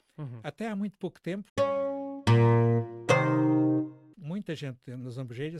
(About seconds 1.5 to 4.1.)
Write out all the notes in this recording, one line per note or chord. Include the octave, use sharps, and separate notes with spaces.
C#4
A#2
C3 D#3 C5